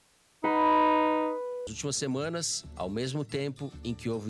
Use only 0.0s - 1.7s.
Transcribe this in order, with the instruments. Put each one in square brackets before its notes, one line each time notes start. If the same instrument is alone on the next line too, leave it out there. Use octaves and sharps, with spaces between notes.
[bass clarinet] D#4 [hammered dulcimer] B4